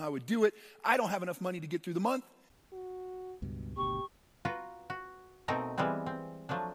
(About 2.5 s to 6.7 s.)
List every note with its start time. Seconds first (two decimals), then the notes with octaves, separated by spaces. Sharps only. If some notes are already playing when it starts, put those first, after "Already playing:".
2.73 F#4
3.42 C#2 G2 B2
3.77 G#1 D2 B2 G4 C#6
4.45 F4 F#4 B4 A#5
4.90 F#4
5.48 B2 A3 C4 D#4 A#4 A#5
5.78 E3 G3 G#3 B3 C4
6.06 C4
6.49 F3 F#3 A3 D4